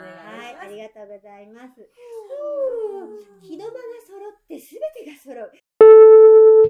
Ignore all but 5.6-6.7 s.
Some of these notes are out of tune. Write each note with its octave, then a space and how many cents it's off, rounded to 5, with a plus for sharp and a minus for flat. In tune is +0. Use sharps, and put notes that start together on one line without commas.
A4 -5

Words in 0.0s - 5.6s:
い、ありがとうございます。日の間が揃ってすべてが揃う。